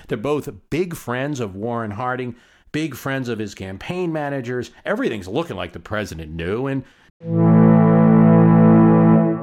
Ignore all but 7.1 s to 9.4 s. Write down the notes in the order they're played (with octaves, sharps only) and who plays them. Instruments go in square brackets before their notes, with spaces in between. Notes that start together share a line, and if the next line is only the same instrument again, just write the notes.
[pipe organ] A2 E3